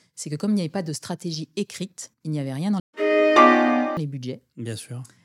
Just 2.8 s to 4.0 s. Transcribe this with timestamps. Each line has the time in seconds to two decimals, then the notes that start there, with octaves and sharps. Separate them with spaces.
2.98 D#4 G#4 D#5
3.36 B3 C#4 D4 F4 G4 F5 D6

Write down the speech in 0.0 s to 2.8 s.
c'est que comme il n'y avait pas de stratégie écrite, il n'y avait rien dans